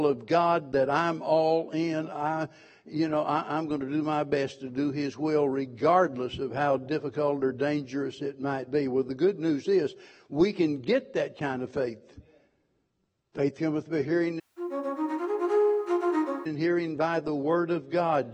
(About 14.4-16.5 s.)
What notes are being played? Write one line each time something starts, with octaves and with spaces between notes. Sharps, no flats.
F4
C#4
C#4
D#4
D#4
F4
G#4
F4
G#4
F4
F4
D#4
C#4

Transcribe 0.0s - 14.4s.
of God, that I'm all in. I, you know, I, am going to do my best to do His will, regardless of how difficult or dangerous it might be. Well, the good news is we can get that kind of faith. Faith cometh by hearing,